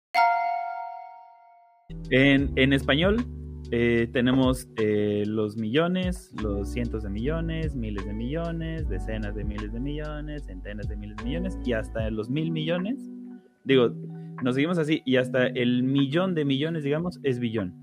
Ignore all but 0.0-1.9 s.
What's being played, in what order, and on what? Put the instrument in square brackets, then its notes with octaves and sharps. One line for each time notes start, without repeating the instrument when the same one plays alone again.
[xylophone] F5 F#5 A#5 F6